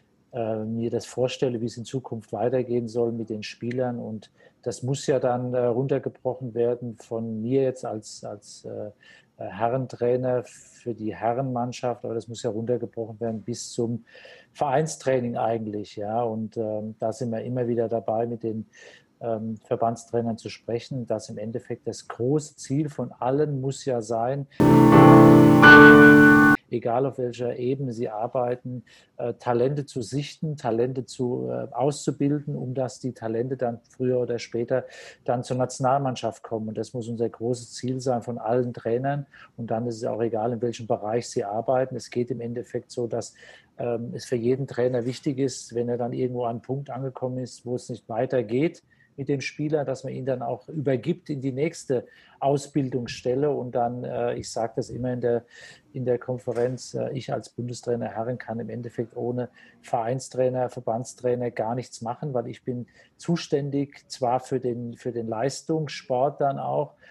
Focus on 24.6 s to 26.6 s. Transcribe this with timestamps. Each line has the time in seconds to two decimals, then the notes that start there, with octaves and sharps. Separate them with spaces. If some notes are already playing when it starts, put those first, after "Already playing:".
Already playing: C3 E3 A3 D4
24.92 C3 E3 A3 D4
25.62 D3 A3 D4 D6 F#6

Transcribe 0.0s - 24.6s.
äh, mir das vorstelle, wie es in Zukunft weitergehen soll mit den Spielern. Und das muss ja dann äh, runtergebrochen werden von mir jetzt als, als äh, Herrentrainer für die Herrenmannschaft, aber das muss ja runtergebrochen werden bis zum Vereinstraining eigentlich, ja. Und ähm, da sind wir immer wieder dabei, mit den ähm, Verbandstrainern zu sprechen, dass im Endeffekt das große Ziel von allen muss ja sein,